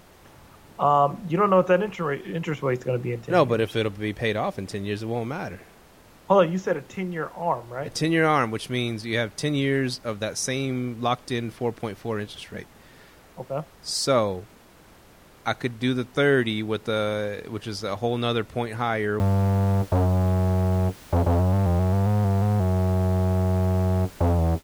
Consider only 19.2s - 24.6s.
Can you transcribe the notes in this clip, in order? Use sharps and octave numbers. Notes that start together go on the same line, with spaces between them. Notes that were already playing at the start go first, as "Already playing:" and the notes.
Already playing: G2
F#2
F2
F2
F#2
G2
F2
F#2
G2
G#2
G2
G#2
F#2
F2
E2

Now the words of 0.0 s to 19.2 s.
Um, you don't know what that interest rate interest rate is going to be in 10 No, years. but if it'll be paid off in ten years, it won't matter. Hold on, you said a 10 year arm, right? A 10 year arm, which means you have 10 years of that same locked in 4.4 interest rate. Okay. So I could do the 30 with the, which is a whole nother point higher or